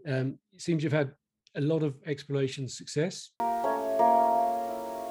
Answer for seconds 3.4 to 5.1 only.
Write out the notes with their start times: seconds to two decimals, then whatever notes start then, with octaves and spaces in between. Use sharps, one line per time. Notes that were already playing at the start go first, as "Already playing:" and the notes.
Already playing: A#3 F4 G4 A#4
3.64 A3 C#4 C#5
3.99 A#3 F4 A#4
4.34 A#3
4.69 E4